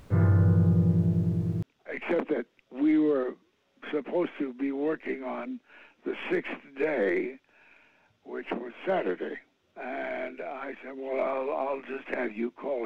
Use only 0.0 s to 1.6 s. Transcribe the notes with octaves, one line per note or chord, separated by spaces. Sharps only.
G2 A#2 E3 F3